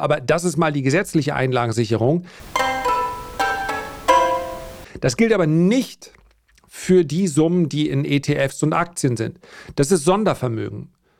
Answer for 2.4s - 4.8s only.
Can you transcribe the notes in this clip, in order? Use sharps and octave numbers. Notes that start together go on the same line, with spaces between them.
C4 C6
A4 B4
A4 A#4 G5
C#4 A4
E4 F4 C5 B5